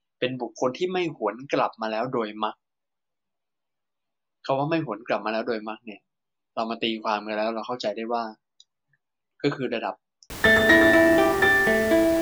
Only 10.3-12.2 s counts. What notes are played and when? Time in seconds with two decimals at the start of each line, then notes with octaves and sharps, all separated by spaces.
10.44 A3 A6
10.56 A6
10.69 E4 A#6
10.81 A6
10.93 E4
11.18 G4
11.42 G4 A6
11.67 A3
11.91 E4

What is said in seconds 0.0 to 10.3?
เป็นบุคคลที่ไม่หวนกลับมาแล้วโดยมรรคคาว่าไม่หวนกลับมาแล้วโดยมรรคเนี่ยเรามาตีความกันแล้ว เราเข้าใจได้ว่าก็คือระดับ